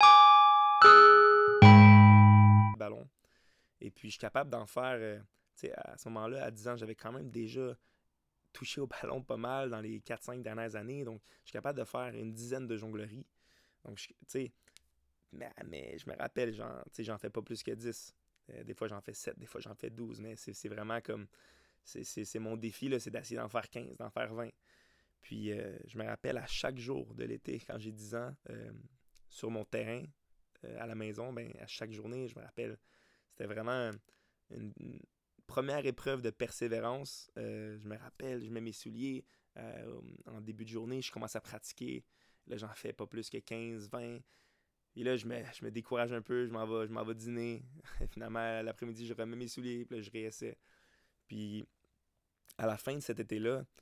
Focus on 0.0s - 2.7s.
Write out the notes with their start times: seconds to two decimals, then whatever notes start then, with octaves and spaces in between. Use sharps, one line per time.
0.01 G#5 D6
0.82 G#4 D#6 E6 F#6
1.62 G#2 G5 B5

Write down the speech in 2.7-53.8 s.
ballon. Et puis, je suis capable d'en faire. Euh, à ce moment-là, à 10 ans, j'avais quand même déjà touché au ballon pas mal dans les 4-5 dernières années. Donc, je suis capable de faire une dizaine de jongleries. Donc, tu sais, mais, je me rappelle, j'en fais pas plus que 10. Euh, des fois, j'en fais 7, des fois, j'en fais 12. Mais c'est vraiment comme. C'est mon défi, c'est d'essayer d'en faire 15, d'en faire 20. Puis, je me rappelle à chaque jour de l'été, quand j'ai 10 ans, sur mon terrain euh, à la maison, ben, à chaque journée, je me rappelle, c'était vraiment une, première épreuve de persévérance. Euh, je me rappelle, je mets mes souliers euh, en début de journée, je commence à pratiquer. Là, j'en fais pas plus que 15, 20. Et là, je me, je me décourage un peu, je m'en vais, dîner. Finalement, l'après-midi, je remets mes souliers, puis là, je réessaie. Puis, à la fin de cet été-là,